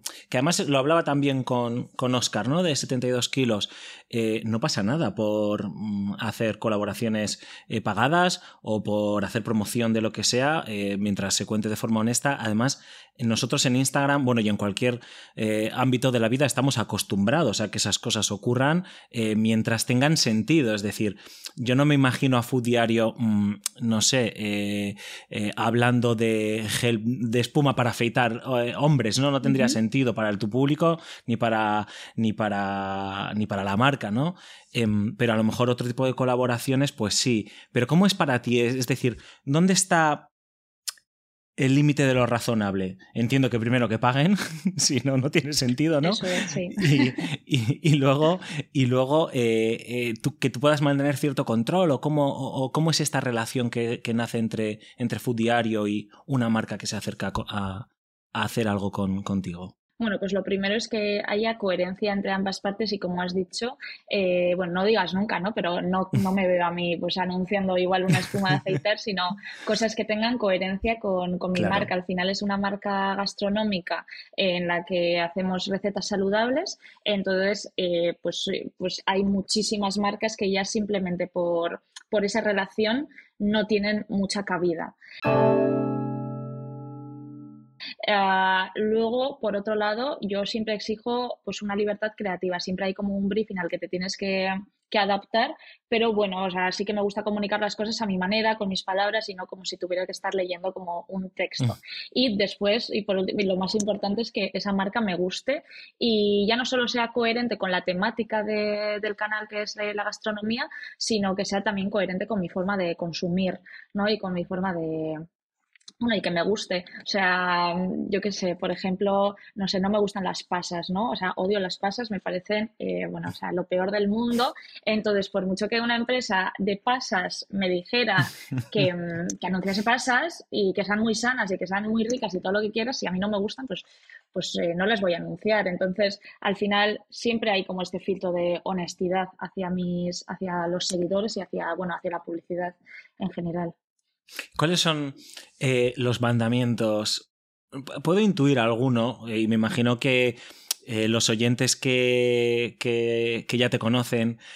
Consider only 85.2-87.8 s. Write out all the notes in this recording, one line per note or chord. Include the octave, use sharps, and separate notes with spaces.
C3 A3 D4 G#5 E6